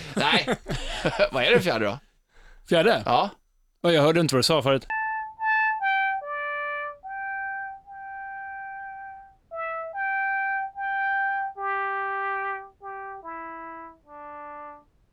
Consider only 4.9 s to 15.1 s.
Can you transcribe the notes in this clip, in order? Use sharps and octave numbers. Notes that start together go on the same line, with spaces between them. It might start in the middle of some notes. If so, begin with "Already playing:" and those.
Already playing: A5
A5
G5
D5
G5
G5
E5
G5
G5
G4
G4
E4
D4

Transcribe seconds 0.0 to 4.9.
Nej. vad är det fjärde då? Fjärde? Ja, Ja, Jag hörde inte vad du sa förut.